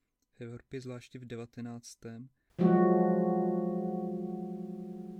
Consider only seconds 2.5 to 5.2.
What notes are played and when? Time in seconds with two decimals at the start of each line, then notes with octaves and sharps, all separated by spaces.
2.59 F3 F#3 G#3 F#4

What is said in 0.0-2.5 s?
v Evropě zvláště v 19.